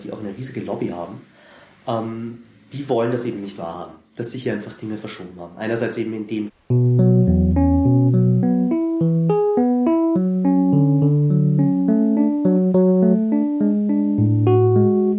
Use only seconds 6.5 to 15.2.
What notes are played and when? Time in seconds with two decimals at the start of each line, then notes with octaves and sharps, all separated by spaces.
6.70 B2
6.99 F#3
7.27 E2
7.56 C#4
7.85 B2
8.14 F#3
8.43 B3
8.71 E4
9.01 E3
9.30 G#4
9.57 B3
9.87 E4
10.15 F#3
10.45 C#4
10.73 D3
11.02 D3
11.30 F#3
11.59 C#4
11.88 A3
12.17 D4
12.45 F#3
12.74 F#3
13.03 A3
13.32 D4
13.61 G#3
13.89 D4
14.18 A2
14.47 F#4
14.76 G#3